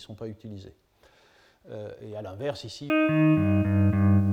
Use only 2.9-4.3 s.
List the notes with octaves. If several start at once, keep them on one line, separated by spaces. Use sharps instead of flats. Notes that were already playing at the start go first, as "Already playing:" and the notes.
Already playing: D#4
D#3
G2
G2
G2